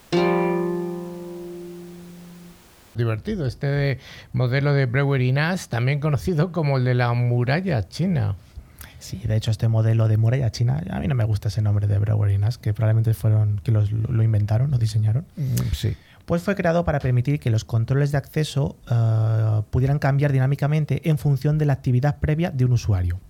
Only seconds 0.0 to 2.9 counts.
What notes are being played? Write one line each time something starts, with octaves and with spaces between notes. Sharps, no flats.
F3 G3